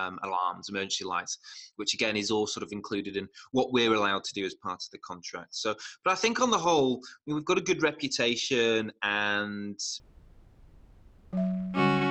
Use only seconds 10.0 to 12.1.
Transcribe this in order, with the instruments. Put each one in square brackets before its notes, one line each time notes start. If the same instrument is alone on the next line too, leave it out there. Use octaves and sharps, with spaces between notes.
[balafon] F#3 E5
[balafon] D3 G3 D6 [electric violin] C#4 F#4